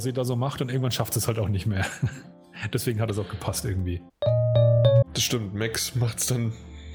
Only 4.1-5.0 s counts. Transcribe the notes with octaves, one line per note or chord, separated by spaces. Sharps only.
D5
A#2 D#5
A#2 D5
B2 C#5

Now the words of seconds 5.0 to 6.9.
Das stimmt, Max macht es dann